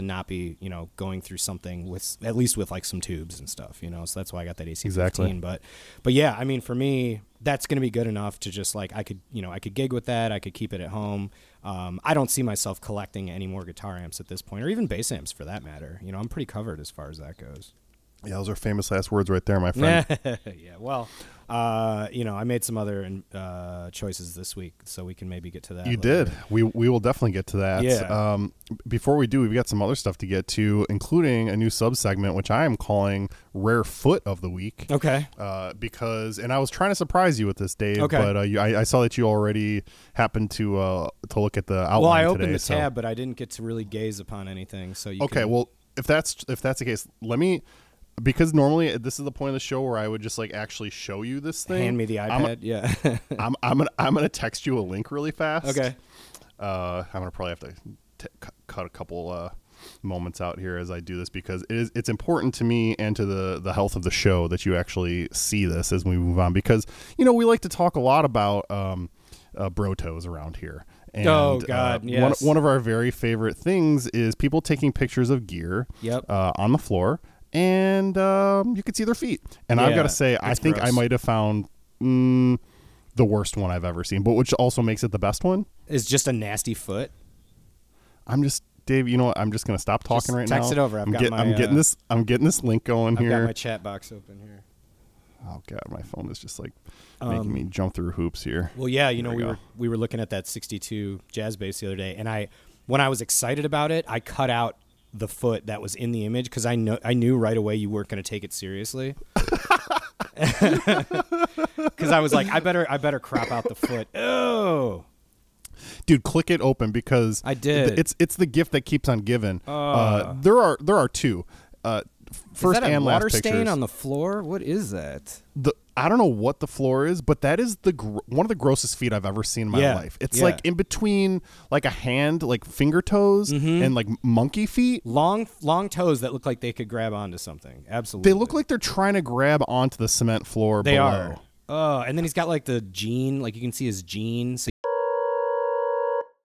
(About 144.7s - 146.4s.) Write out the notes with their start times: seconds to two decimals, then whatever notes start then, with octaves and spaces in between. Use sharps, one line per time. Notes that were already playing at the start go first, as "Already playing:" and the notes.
144.84 A#4 B4 C#5